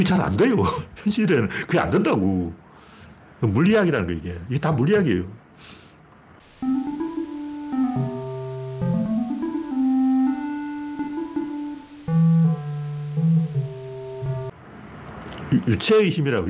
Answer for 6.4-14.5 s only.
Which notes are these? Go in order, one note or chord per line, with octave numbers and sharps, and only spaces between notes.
C4
D4
D4
E4
D4
C4
B3
C3
F3
A3
A3
B3
D4
E4
D4
C4
D4
D4
E4
D4
E3
D3
E3
D3
C3
C3